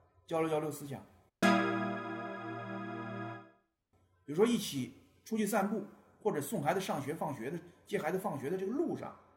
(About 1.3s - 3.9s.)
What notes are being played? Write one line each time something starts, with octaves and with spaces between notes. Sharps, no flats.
A#2 G3 E4 F5 D#6 G#6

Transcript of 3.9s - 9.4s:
比如说，一起出去散步，或者送孩子上学、放学的接孩子放学的这个路上